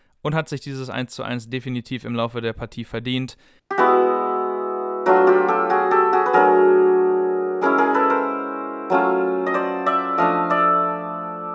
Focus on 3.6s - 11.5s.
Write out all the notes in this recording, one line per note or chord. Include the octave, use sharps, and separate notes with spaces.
G4
G#3 B3 E4 F#4
F#3 A3 D4 F4 F#4
F4 G4
G4 A4
F#4 G#4
G4 A4
F#4 G#4
B4
F#3 A3 D4 G#4 A#4
G#3 C#4 E4 G#4 A#4
G#4 A#4
A4 B4
A#4 C5
F#3 A3 C#4 F4
D#5
C5 D5
D5 E5
F3 A3 D4 D#5 F5
D5 E5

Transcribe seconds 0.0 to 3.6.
und hat sich dieses 1-1 definitiv im Laufe der Partie verdient.